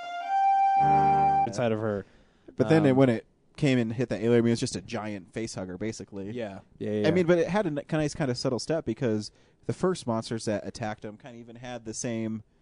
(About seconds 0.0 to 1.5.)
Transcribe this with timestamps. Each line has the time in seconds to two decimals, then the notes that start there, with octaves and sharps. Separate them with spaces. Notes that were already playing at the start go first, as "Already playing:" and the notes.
Already playing: F5
0.23 G5
0.77 D2 D3 G3 A#3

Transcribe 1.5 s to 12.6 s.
inside of her." But then it, Um, when it came and hit the alien, I mean, it was just a giant face hugger, basically. Yeah. Yeah, yeah, I mean, but it had a nice kind of subtle step because the first monsters that attacked him kind of even had the same